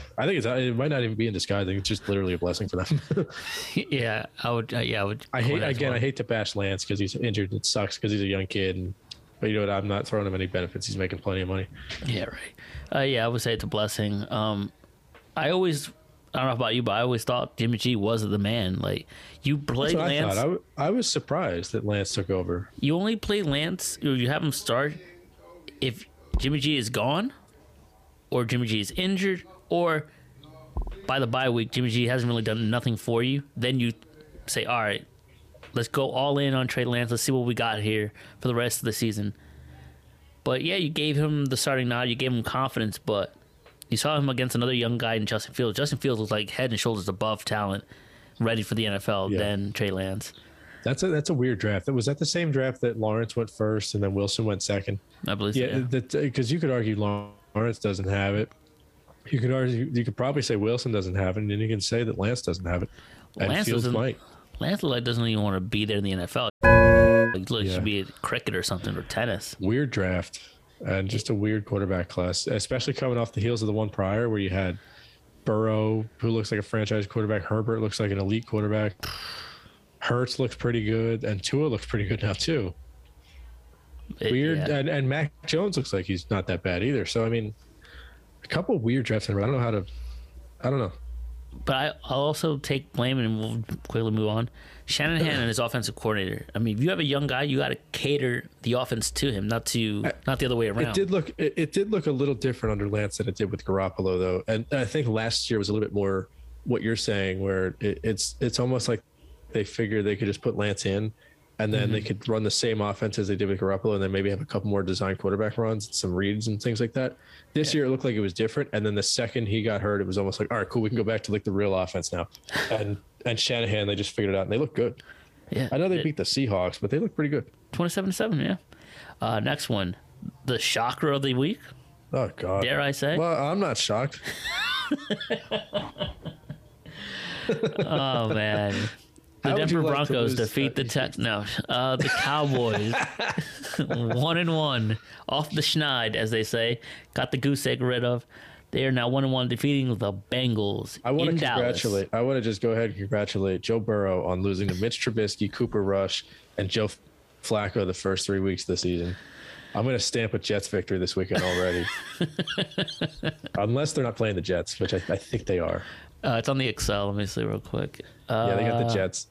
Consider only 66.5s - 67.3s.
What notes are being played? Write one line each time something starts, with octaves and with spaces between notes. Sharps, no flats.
E1 A#1 A#2 B4 C#5 G#5